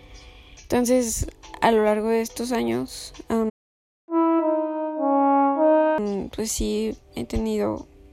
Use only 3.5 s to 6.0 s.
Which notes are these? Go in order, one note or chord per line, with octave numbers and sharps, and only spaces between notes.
E4
D#4
C#4
D#4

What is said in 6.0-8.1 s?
pues sí, he tenido